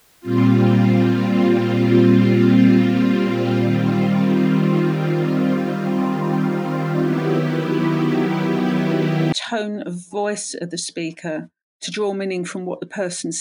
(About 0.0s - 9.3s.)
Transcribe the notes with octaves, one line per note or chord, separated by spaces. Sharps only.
A#2 G3 C4 F4
D#3 G3 C4 F4
D#3 F#3 B3 E4 G4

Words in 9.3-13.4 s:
tone of voice of the speaker to draw meaning from what the person's